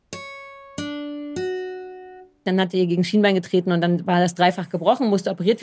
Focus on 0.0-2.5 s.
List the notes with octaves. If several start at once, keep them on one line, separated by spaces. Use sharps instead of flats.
C#5
D4
F#4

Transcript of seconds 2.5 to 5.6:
Dann hat er ihr gegen Schienbein getreten und dann war das dreifach gebrochen, musste operiert